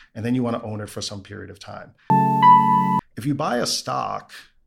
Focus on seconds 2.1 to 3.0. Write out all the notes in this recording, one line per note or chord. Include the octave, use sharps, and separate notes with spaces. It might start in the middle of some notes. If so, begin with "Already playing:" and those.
Already playing: C#3 F#3 A3 A5
B5